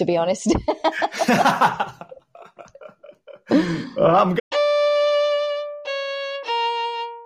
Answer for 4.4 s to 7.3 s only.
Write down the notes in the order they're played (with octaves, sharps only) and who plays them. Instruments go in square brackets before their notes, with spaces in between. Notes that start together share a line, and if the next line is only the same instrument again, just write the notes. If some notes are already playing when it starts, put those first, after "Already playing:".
[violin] D5
C#5
A#4